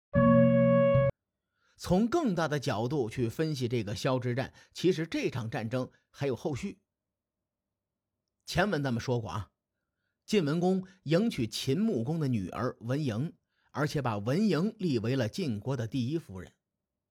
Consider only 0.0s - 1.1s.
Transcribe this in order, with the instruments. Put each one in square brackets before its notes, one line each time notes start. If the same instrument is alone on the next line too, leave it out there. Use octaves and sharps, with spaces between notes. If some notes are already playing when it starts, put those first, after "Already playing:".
[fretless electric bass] C3 F3 A#3 [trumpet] C#5
[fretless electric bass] C3